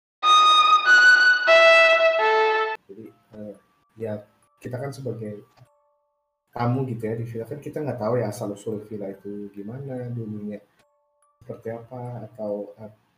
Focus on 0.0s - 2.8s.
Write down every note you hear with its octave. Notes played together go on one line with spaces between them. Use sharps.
D#6
F#6
E5
A4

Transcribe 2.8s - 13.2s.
Jadi eh, ya kita kan sebagai tamu gitu ya di villa kan kita nggak tahu ya asal usul villa itu gimana dulunya seperti apa atau eh,